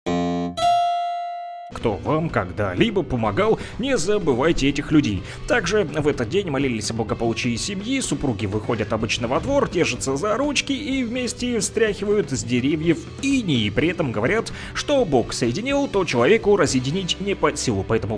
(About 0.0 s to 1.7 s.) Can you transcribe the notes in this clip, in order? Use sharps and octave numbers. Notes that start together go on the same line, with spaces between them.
F2
E5 F5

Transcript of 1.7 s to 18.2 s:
кто вам когда-либо помогал, не забывайте этих людей. Также в этот день молились о благополучии семьи, супруги выходят обычно во двор, держатся за ручки и вместе встряхивают с деревьев иней. При этом говорят, что Бог соединил, то человеку разъединить не под силу. Поэтому